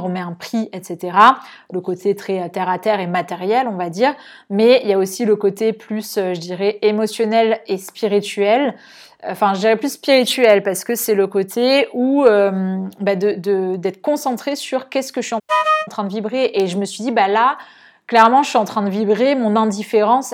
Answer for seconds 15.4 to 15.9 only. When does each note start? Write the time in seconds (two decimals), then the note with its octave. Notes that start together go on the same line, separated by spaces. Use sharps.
15.50 D#5 B5
15.65 D#5 D#6